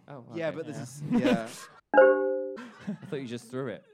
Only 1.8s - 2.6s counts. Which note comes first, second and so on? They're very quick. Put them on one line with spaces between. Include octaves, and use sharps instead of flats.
D4 C5 G4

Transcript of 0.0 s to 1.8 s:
Oh, Yeah, but this is yeah.